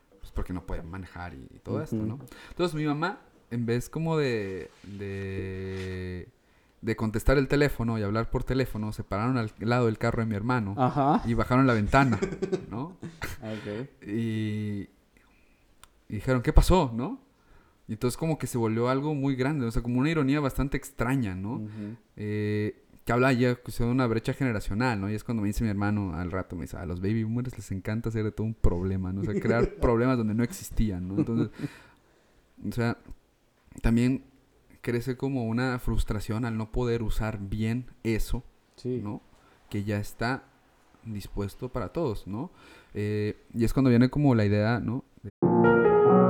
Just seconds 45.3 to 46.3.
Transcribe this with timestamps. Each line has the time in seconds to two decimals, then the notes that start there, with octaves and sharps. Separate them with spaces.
45.42 A#2 F3
45.64 A#4
45.85 G#4
46.05 B2 F#3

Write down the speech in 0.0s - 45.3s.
Pues porque no puede manejar y, todo esto, ¿no? Entonces mi mamá, en vez como de, de, de, contestar el teléfono y hablar por teléfono, se pararon al lado del carro de mi hermano y bajaron la ventana, ¿no? y, dijeron, ¿qué pasó, no? Y entonces como que se volvió algo muy grande, o sea, como una ironía bastante extraña, ¿no? eh, que habla ya de una brecha generacional, ¿no? Y es cuando me dice mi hermano al rato, me dice, a los baby boomers les encanta hacer de todo un problema, ¿no? O sea, crear problemas donde no existían, ¿no? Entonces, o sea, también crece como una frustración al no poder usar bien eso, ¿no? Que ya está dispuesto para todos, ¿no? Eh, y es cuando viene como la idea, ¿no?